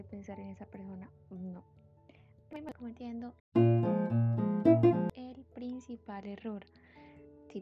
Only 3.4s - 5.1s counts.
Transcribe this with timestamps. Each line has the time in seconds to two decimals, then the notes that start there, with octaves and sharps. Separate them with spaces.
3.55 A#2 F4
3.83 F3 G#3
4.10 A#2
4.37 F3 G#3
4.65 A#2 E4
4.83 F4
4.92 F3 G#3